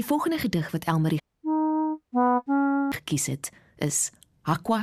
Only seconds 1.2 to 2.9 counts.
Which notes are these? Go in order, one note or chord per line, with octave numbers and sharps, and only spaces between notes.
D#4
B3
C#4